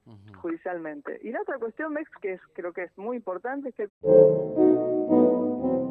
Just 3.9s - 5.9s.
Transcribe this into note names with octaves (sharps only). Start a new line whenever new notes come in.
E2 C3 D#3 F#3 A3 A4 C5
B2 A3 D#4 F#4
A2 F#3 A3 B3 D#4
E2 B2 F#3 C4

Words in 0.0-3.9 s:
judicialmente. Y la otra cuestión, Mex, que es, creo que es muy importante, es que el